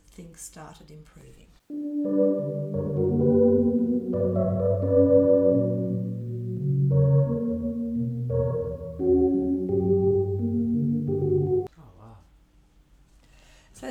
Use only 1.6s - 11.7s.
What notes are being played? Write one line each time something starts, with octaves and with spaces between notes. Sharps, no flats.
D4
G3 B4 D5
D3
F#2 A#4 C#5
F#4 A#4
A#3
G4 B4
B3
F#3
G2 B4 D5
C#5 E5
G2
B4 D5
C#4 B4 D5
F#3
A#2
A#2
F#3
C#3
E2 A#4 C#5
A#3
A#3
B2
E2 A#4 C#5
E2
C#4 F#4
F#3
G2 G4
G2
A#3
D3
G2 G4
F#4
F#4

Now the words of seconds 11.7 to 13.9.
Oh, wow. So